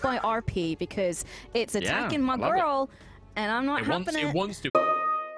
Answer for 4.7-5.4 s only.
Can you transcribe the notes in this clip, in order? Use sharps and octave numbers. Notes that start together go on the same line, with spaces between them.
D#5